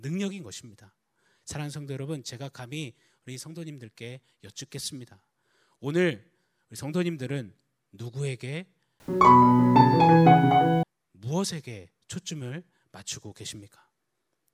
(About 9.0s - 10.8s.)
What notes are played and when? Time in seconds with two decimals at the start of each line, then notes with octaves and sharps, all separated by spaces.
9.08 F#3
9.21 C#6
9.25 B2 B5
9.42 B2
9.59 F#3
9.75 C#3 A5
9.93 E3
10.00 G#5
10.09 E3
10.25 C#3 F#5
10.43 C#3
10.51 F#5
10.60 E3